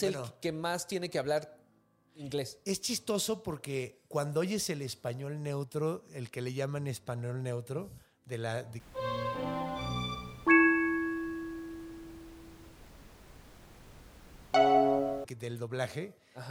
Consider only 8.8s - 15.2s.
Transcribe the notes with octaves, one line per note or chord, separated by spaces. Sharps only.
A#2 C5 C#5
E3 C4 D4
B1 D6
E4 C#6 G#6 C#7 E7
C#3 C#5 E5 F#5